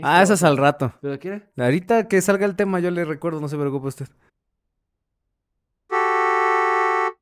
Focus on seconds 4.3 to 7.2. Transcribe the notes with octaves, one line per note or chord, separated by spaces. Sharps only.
F#4 G4 A4